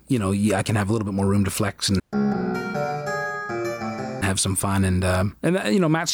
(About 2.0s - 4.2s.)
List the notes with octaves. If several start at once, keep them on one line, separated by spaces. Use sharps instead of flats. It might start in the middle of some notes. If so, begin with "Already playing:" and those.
C#2
B1
A#4
D3
G#4
A#2
D5
A2
C3